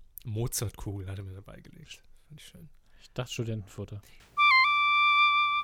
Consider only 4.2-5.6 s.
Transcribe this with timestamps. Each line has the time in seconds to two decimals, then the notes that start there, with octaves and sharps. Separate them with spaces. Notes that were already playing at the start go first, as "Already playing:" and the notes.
4.37 D6
4.51 C6
4.64 D6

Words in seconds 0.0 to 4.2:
Mozartkugel hat er mir dabei gelegt. Fand ich schön. Ich dachte Studentenfutter.